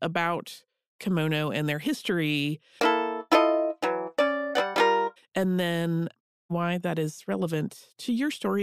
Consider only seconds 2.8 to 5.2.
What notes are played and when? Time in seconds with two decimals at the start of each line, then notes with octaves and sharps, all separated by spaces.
2.81 A#3 E4 A4
3.32 E4 F4 A4 D#5
3.82 E3 F#3
4.18 C#4 D5
4.55 G3 C4 D5 F#5
4.76 G3 F4 A#4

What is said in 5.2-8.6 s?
and then why that is relevant to your story